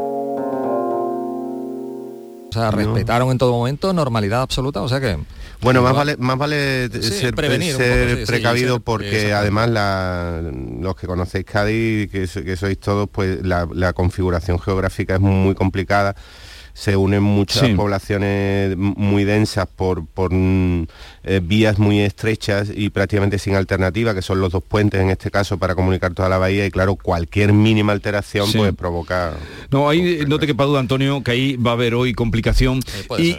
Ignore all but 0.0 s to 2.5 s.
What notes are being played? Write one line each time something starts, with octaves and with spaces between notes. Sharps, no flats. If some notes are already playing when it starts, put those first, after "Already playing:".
Already playing: C#3 A#3
C3
C3
A#2
C3